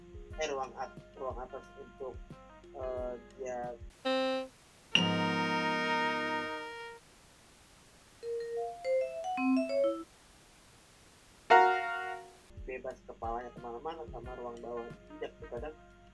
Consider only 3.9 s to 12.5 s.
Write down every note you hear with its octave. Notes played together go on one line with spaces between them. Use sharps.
C4
G#2 F3 B3 D#4 A#4 F7
A#4
A#4
F5
C5
E5
F#5
C4
E5
C#5
E4
F#4 A#4 F5 F#5 A#5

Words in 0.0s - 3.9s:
eh ruang at, ruang atas untuk uh, dia